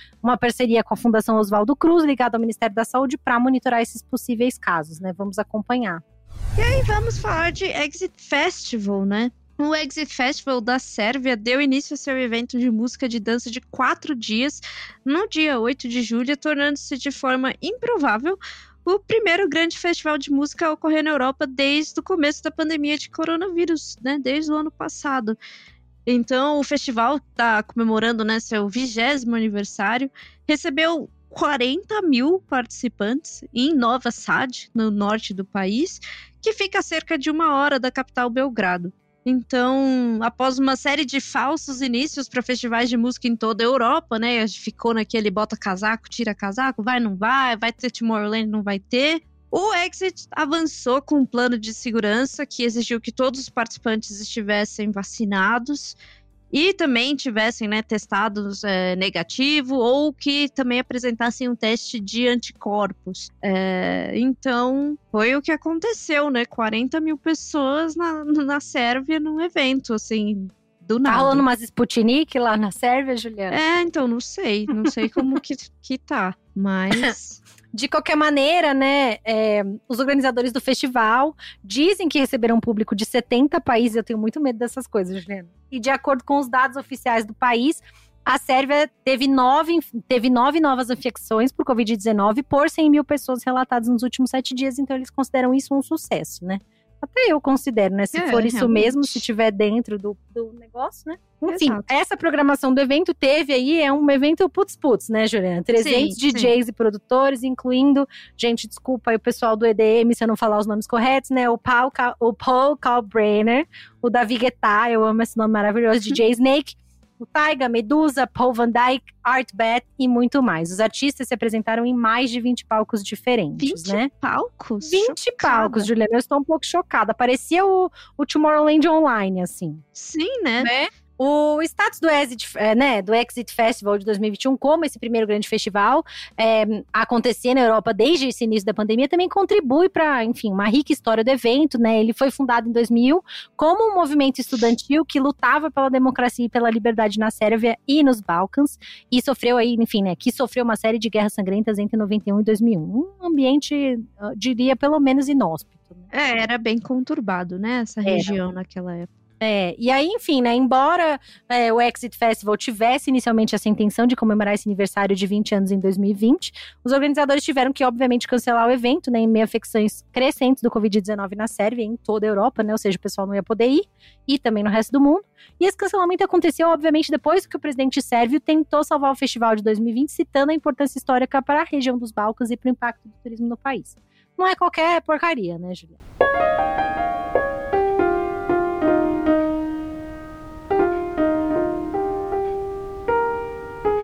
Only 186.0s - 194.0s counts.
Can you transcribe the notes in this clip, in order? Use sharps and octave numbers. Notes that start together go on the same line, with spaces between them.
C#5
F5
D#5
G5
G5
F5
C#5
G4
F4
F4
D#4
F4
D#4
G4
F4
D#4
D#4
F4
G4
G4
A#4
G#4